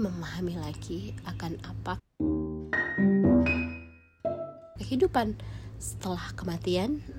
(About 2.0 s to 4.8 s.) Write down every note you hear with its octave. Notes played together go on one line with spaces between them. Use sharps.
D#2
A#6
G3
E2
D#7
E5